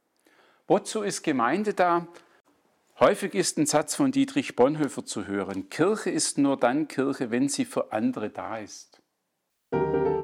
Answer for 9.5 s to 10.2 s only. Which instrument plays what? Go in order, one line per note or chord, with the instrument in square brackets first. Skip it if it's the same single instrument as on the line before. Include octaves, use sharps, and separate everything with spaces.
[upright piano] D#2 D3 F#3 G4 A#4
G4 A#4
A4